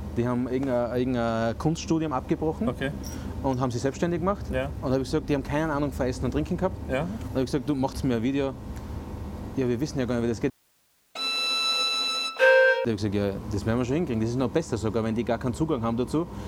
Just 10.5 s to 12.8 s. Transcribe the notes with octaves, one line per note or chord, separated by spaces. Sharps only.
E6
A#4 C5